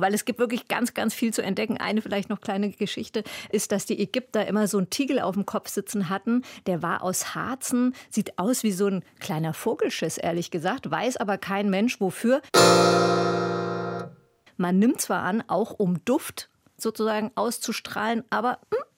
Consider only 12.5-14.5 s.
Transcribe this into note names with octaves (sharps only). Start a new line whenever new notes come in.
G2 A#2 F3 D4 A5